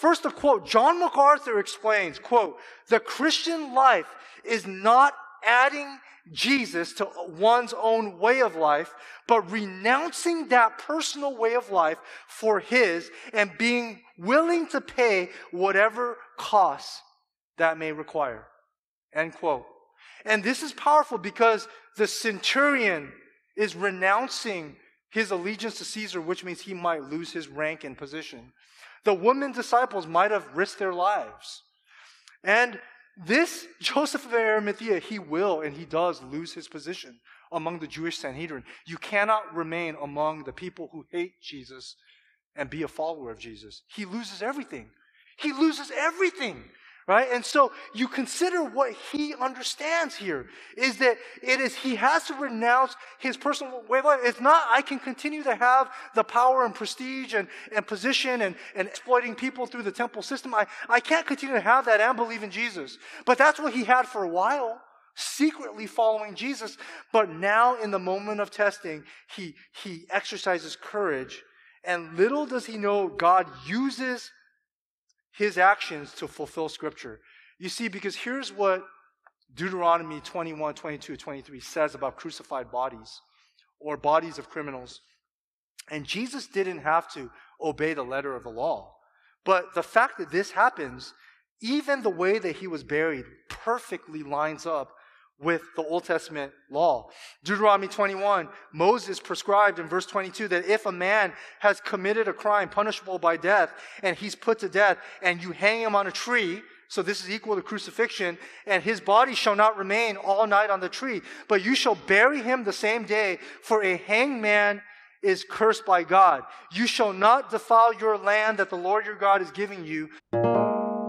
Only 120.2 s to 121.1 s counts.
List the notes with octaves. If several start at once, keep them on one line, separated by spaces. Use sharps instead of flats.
A#2
A#3
G#3